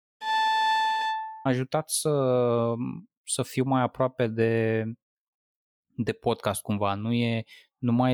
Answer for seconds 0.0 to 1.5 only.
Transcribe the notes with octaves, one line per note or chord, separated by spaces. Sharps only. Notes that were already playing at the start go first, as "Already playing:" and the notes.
A5